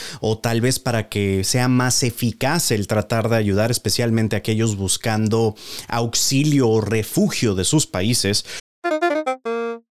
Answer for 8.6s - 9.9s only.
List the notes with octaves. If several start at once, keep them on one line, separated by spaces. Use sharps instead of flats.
F4
D#4
F4
D4
D#4
C4
A#3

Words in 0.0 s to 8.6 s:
o tal vez para que sea más eficaz el tratar de ayudar especialmente a aquellos buscando auxilio o refugio de sus países.